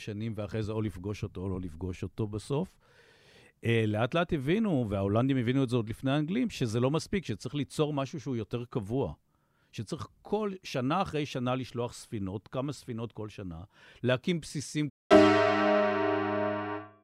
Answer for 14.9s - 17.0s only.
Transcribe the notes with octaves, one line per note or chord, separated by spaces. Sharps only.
G#2 D#4 G4 E5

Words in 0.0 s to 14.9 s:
שנים, ואחרי זה או לפגוש אותו או לא לפגוש אותו בסוף. אה, לאט לאט הבינו, וההולנדים הבינו את זה עוד לפני האנגלים, שזה לא מספיק, שצריך ליצור משהו שהוא יותר קבוע. שצריך כל שנה אחרי שנה לשלוח ספינות, כמה ספינות כל שנה, להקים בסיסים